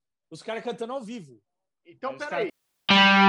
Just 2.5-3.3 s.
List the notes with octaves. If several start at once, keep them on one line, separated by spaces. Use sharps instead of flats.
G3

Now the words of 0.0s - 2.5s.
os caras cantando ao vivo. Então, peraí.